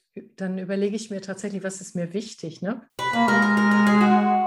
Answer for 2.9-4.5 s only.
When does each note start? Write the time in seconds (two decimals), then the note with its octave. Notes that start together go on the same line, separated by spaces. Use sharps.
2.99 B4
3.13 A#3 B4
3.27 G#3 A#4
3.42 A#4
3.57 A#4
3.71 A#4
3.87 G#4
4.01 F#4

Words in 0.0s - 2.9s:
dann überlege ich mir tatsächlich, was ist mir wichtig. Ne?